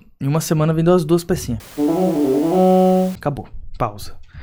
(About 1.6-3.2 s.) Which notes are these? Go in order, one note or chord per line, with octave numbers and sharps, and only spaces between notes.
D3
E3
F#3
E3
D3
C3
D3
E3
F#3